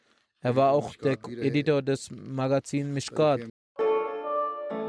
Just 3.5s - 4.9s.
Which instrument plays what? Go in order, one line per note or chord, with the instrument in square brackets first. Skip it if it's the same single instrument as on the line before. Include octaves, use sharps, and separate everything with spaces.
[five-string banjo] D4 F4 A4 [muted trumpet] C#5
[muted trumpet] D5
[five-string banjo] E3 A3 C#4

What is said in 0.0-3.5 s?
Er war auch der Editor des Magazins Mishkat.